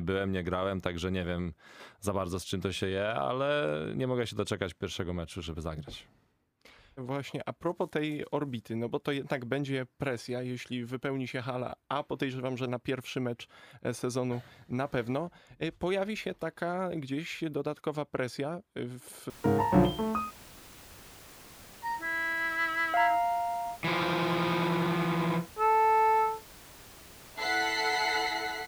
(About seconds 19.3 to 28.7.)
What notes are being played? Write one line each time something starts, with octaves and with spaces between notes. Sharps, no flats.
G#2 C#3 A#4
A5 A#5
B1 D3 F3
G7
A3
D#6
A#5
E4
F5 A#5
E3 F3
A4
E4 A4 F#5 F#6 B6 C7